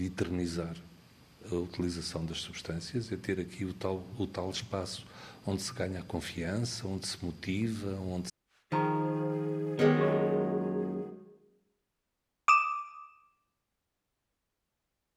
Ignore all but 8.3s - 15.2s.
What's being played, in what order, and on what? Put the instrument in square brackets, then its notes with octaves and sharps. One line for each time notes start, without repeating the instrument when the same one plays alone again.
[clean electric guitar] D#3 A#5 [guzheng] F3 [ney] G#4
[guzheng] D#3 F#3 G#3 [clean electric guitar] B3 G4
[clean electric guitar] F#2 A#2 C#5
[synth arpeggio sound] D6 D#6 E7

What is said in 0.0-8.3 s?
eternizar a utilização das substâncias, é ter aqui o tal, o tal espaço onde se ganha a confiança, onde se motiva, onde